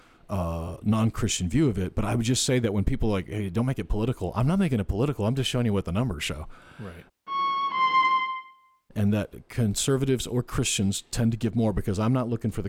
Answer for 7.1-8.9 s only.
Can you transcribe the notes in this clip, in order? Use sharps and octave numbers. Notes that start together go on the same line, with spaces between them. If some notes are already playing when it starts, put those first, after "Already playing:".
C#6
C6